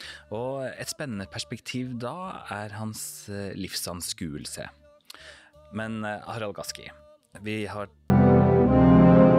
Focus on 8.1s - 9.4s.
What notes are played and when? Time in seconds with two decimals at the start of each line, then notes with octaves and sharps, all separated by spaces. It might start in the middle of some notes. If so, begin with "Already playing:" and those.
Already playing: F2 C3 E3 G3 B3
8.68 D2 C3 F3 G#3 C4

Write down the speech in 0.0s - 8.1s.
Og et spennende perspektiv da er hans eh, livsanskuelse. Men eh, Harald Gaski, vi har